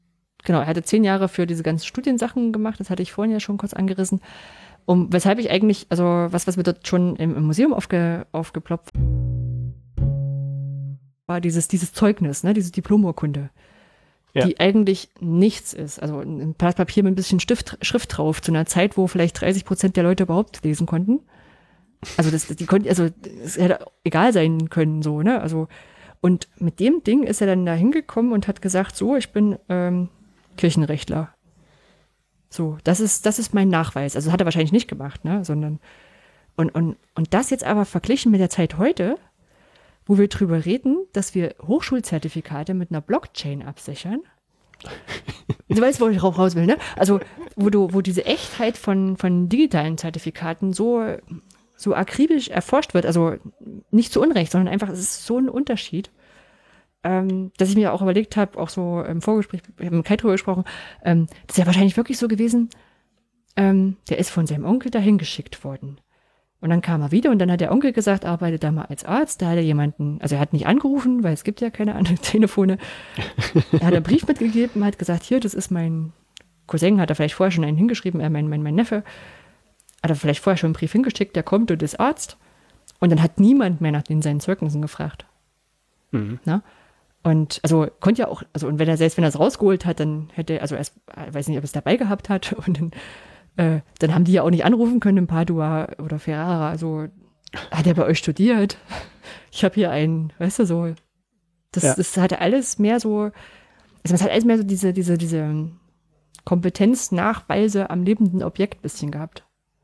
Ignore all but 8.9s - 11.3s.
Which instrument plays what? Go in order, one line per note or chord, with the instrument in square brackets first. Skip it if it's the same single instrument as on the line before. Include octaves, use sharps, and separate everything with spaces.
[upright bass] B1
C#3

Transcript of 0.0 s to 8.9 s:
genau, er hatte zehn Jahre für diese ganzen Studiensachen gemacht, das hatte ich vorhin ja schon kurz angerissen um weshalb ich eigentlich, also was, was mir dort schon im, im Museum aufge, aufgeploppt